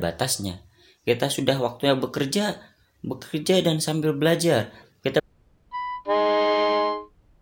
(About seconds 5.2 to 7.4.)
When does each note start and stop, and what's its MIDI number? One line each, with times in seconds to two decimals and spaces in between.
5.74 5.96 83
6.08 7.01 63
6.08 7.01 68
6.08 7.01 84